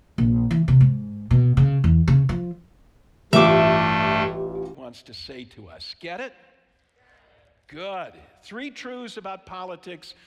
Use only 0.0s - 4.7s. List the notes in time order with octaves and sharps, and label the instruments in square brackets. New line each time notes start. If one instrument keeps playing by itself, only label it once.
[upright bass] A#1
E3
C3
G#2
B2
C#3
E2
C#3
F3
[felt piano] A1 G3 F4 [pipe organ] G2 A3 [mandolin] E5 D6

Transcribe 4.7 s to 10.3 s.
wants to say to us. Get it? Good. Three truths about politics